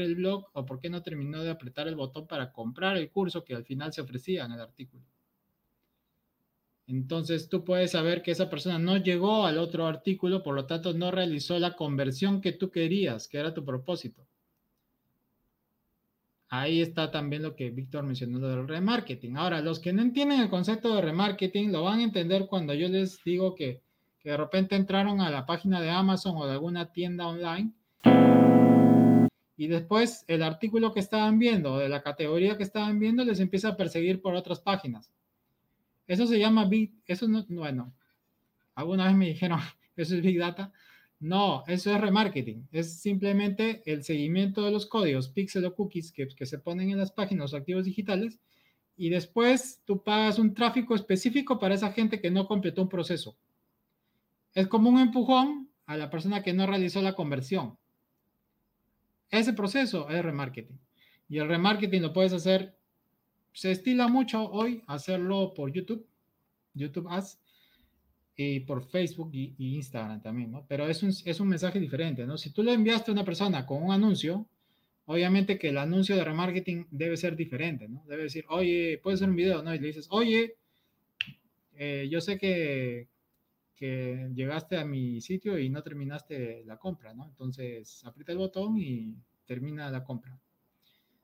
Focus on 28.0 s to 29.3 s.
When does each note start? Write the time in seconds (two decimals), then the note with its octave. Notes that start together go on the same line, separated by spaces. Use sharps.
28.06 A#2 E3 G#3 B3 C4